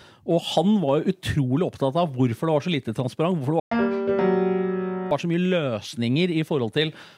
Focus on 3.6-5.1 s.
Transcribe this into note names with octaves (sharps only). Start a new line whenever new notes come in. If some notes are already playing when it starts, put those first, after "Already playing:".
A#3
G3
G3
F#3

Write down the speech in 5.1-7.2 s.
var så mye løsninger i forhold til